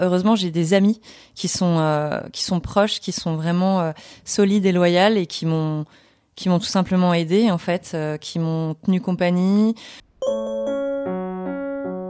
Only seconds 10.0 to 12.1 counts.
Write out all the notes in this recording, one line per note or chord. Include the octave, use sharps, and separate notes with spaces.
C5
A3 C#5
C#5
C#4 C#5
F#3
C#4
F#3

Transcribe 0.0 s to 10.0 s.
Heureusement, j'ai des amis qui sont euh, qui sont proches, qui sont vraiment solides et loyales et qui m'ont qui m'ont tout simplement aidé en fait, euh, qui m'ont tenu compagnie